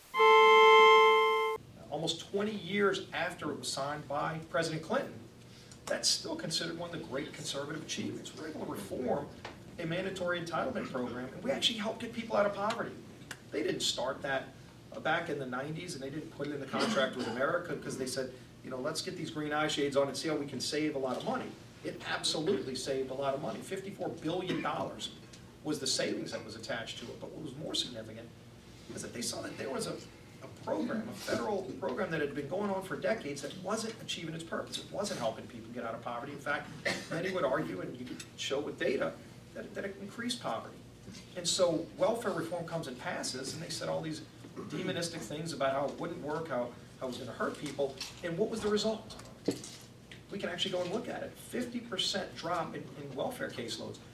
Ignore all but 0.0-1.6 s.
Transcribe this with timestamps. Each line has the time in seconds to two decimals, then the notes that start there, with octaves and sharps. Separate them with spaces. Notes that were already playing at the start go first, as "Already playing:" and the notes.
0.17 A4 C6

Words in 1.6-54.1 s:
almost 20 years after it was signed by President Clinton, that's still considered one of the great conservative achievements. We're able to reform a mandatory entitlement program, and we actually helped get people out of poverty. They didn't start that uh, back in the 90s, and they didn't put it in the contract with America because they said, you know, let's get these green eye shades on and see how we can save a lot of money. It absolutely saved a lot of money. $54 billion was the savings that was attached to it. But what was more significant is that they saw that there was a, a program, a federal program that had been going on for decades that wasn't achieving its purpose. It wasn't helping people get out of poverty. In fact, many would argue, and you could show with data, that, that it increased poverty. And so welfare reform comes and passes, and they said all these demonistic things about how it wouldn't work, how, how it was gonna hurt people, and what was the result? We can actually go and look at it. Fifty percent drop in, in welfare caseloads,